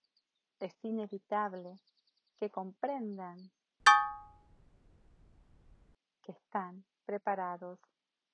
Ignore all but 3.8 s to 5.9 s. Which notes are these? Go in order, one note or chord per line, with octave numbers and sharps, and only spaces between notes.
G#5 C#6 D#6 G6 A6